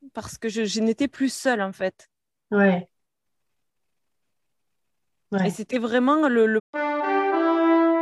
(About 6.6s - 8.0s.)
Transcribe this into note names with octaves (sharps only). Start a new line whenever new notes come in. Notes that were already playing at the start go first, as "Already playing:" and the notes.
D4
G4
E4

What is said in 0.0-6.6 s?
parce que je, n'étais plus seule, en fait. Ouais. Et c'était vraiment le,